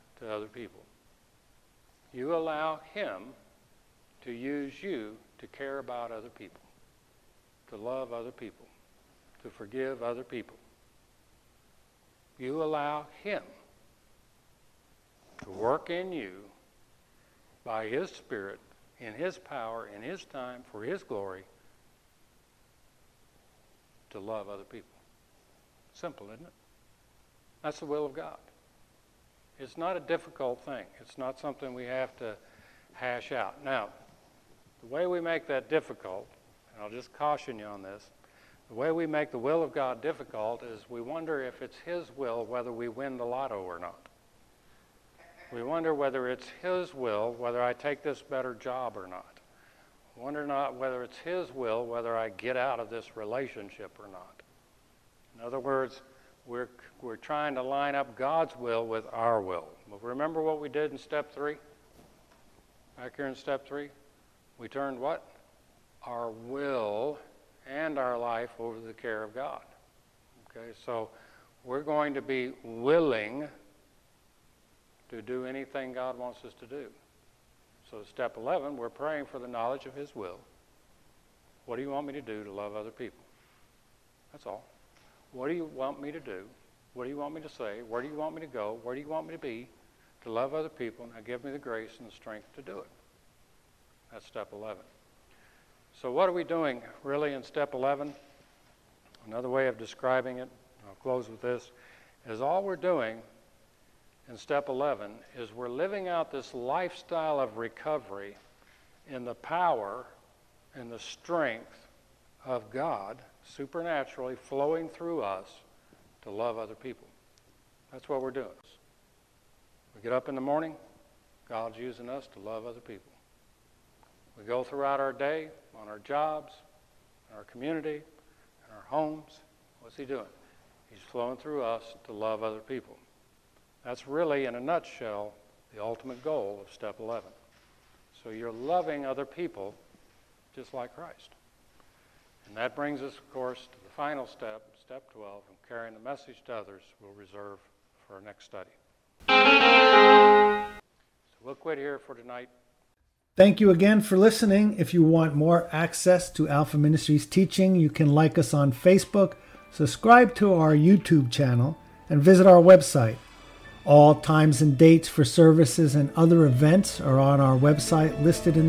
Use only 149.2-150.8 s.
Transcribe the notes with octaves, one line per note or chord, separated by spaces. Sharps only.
G#3 C4
A3 C#4
A#3 C4
A3
G#3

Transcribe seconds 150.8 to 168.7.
So we'll quit here for tonight. Thank you again for listening. If you want more access to Alpha Ministries teaching, you can like us on Facebook, subscribe to our YouTube channel, and visit our website. All times and dates for services and other events are on our website listed in